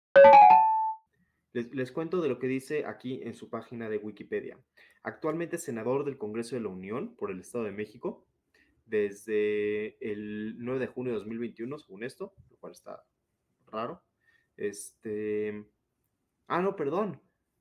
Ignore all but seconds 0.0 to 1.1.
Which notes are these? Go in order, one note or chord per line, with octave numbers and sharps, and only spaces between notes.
C#5
A5
G#5
F#5
A5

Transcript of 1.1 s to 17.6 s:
Les, les cuento de lo que dice aquí en su página de Wikipedia. Actualmente senador del Congreso de la Unión por el Estado de México desde el 9 de junio de 2021, según esto, lo cual está raro. Este. Ah, no, perdón.